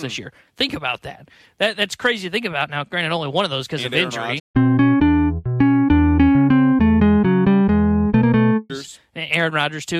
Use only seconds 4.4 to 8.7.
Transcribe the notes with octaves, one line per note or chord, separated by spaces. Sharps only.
B2 C4
C#4
E2 D4
B2
C#4
E2 D4
C#4
C#3
C4
E2 A3
G#3
C#3 F#3
G3
E2 G#3
B2 A3
A#3
A3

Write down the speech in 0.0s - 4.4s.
this hmm. year. Think about that. That that's crazy to think about. Now, granted, only one of those because of Aaron injuries.